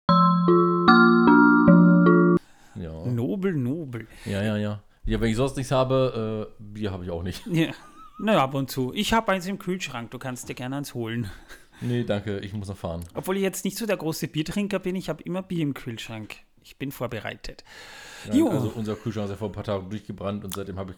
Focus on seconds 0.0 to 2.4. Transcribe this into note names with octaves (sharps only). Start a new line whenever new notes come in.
F3 C6 E6
F4
A#3 D6 F6
D4
F3
F4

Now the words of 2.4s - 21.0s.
Ja. Nobel, nobel. Ja, ja, ja. Ja, wenn ich sonst nichts habe, äh, Bier habe ich auch nicht. Ja. Na, ab und zu. Ich habe eins im Kühlschrank. Du kannst dir gerne eins holen. Nee, danke. Ich muss noch fahren. Obwohl ich jetzt nicht so der große Biertrinker bin, ich habe immer Bier im Kühlschrank. Ich bin vorbereitet. Ja, also unser Kühlschrank ist ja vor ein paar Tagen durchgebrannt und seitdem habe ich